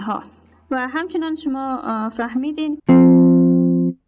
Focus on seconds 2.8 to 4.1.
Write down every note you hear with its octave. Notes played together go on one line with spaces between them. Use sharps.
F3 C4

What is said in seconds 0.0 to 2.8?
ها و همچنان شما فهمیدین